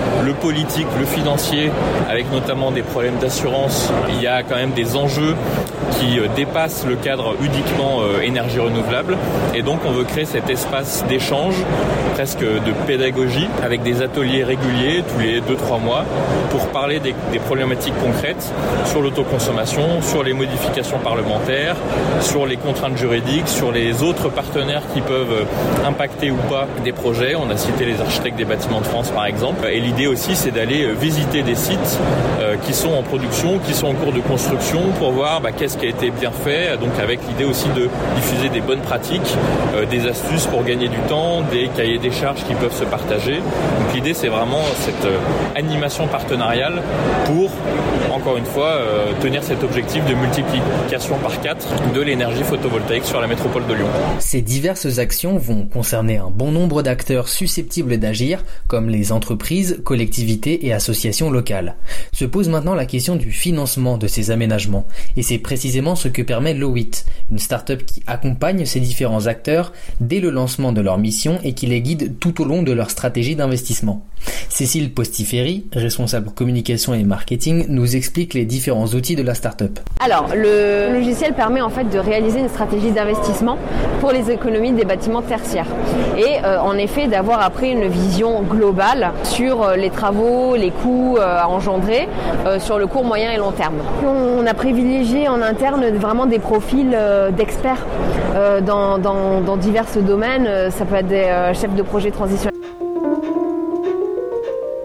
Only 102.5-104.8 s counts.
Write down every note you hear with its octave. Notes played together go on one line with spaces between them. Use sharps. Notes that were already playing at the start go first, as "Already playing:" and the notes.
Already playing: F4
F4
E4
D4
D#4
E4
F4
E4
F4
F#4
G#4
B4
A#4
C5
D5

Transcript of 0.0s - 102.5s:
le politique, le financier, avec notamment des problèmes d'assurance, il y a quand même des enjeux qui dépasse le cadre uniquement énergie renouvelable. Et donc on veut créer cet espace d'échange, presque de pédagogie, avec des ateliers réguliers tous les 2-3 mois pour parler des, des problématiques concrètes sur l'autoconsommation, sur les modifications parlementaires, sur les contraintes juridiques, sur les autres partenaires qui peuvent impacter ou pas des projets. On a cité les architectes des bâtiments de France par exemple. Et l'idée aussi c'est d'aller visiter des sites euh, qui sont en production, qui sont en cours de construction pour voir bah, qu'est-ce qui a été bien fait. Donc avec l'idée aussi de diffuser des bonnes pratiques, euh, des astuces pour gagner du temps, des cahiers des charges qui peuvent se partager. Donc l'idée c'est vraiment cette euh, animation partenariale pour, encore une fois, tenir cet objectif de multiplication par 4 de l'énergie photovoltaïque sur la métropole de Lyon. Ces diverses actions vont concerner un bon nombre d'acteurs susceptibles d'agir, comme les entreprises, collectivités et associations locales. Se pose maintenant la question du financement de ces aménagements, et c'est précisément ce que permet Lowit, une start-up qui accompagne ces différents acteurs dès le lancement de leur mission et qui les guide tout au long de leur stratégie d'investissement. Cécile Postiferi, responsable communication et marketing, nous explique les différents outils de la start-up. Alors, le logiciel permet en fait de réaliser une stratégie d'investissement pour les économies des bâtiments tertiaires et euh, en effet d'avoir après une vision globale sur euh, les travaux, les coûts euh, à engendrer sur le court, moyen et long terme. On a privilégié en interne vraiment des profils d'experts dans, divers domaines. Ça peut être des chefs de projet transition